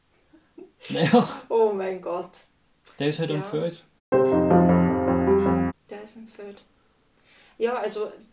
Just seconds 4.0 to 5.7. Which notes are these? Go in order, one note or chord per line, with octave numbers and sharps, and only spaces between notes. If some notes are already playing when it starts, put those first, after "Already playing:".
C3 C4 C5
F2 D#4
F2 F3 F4
F2
F2
F2
G3
F2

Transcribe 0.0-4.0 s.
Naja, Oh mein Gott, der ist halt am Ja. Feld.